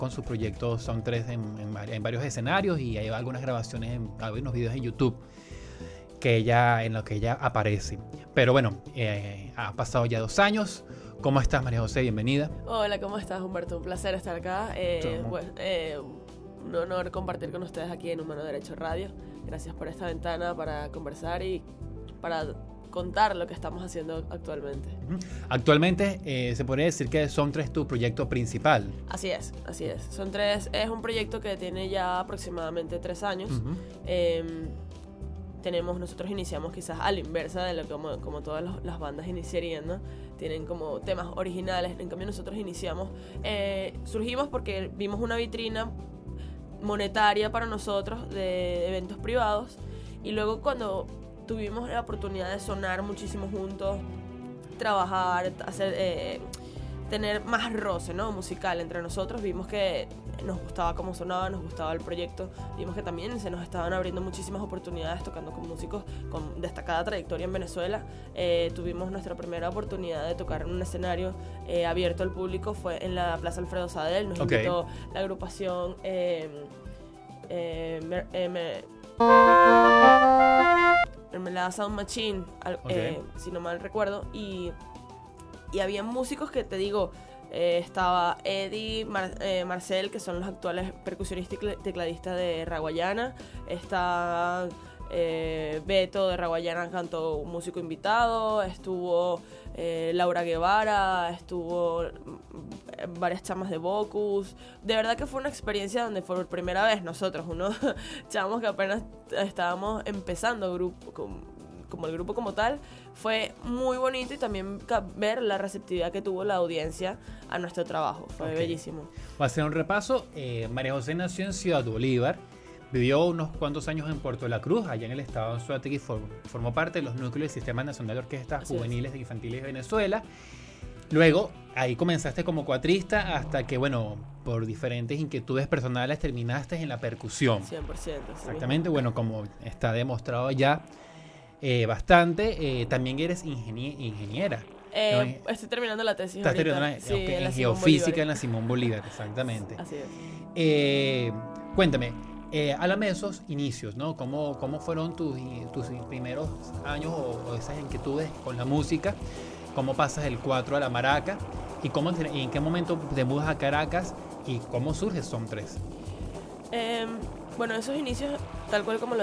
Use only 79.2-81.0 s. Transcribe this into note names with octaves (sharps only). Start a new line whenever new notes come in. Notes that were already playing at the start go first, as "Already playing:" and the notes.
Already playing: A#3
C5
F4
A#3
D5
C4
C4
F5
F4
F5